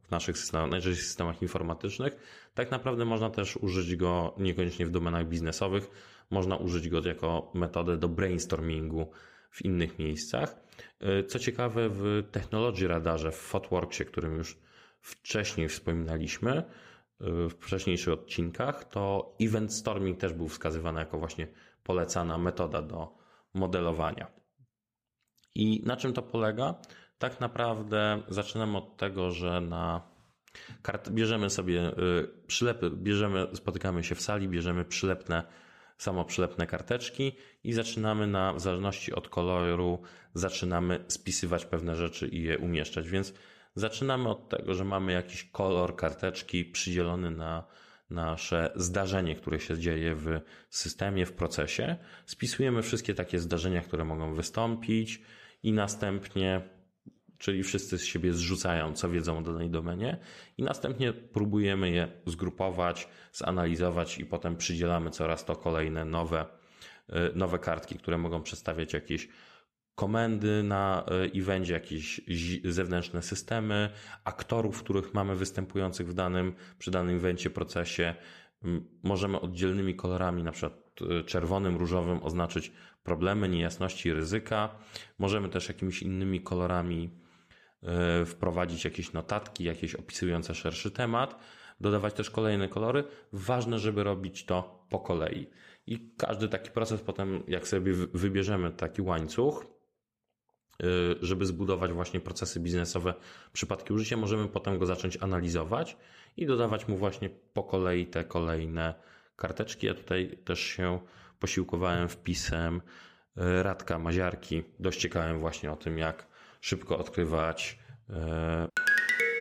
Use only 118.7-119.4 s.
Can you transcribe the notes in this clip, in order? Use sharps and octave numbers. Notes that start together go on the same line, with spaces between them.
F#6
G#6
A#6
B6
A#4 C#7